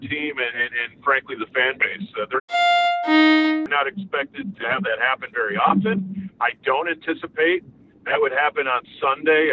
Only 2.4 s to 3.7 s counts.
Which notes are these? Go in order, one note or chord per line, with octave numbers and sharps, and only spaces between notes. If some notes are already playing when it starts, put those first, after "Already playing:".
F5
D#4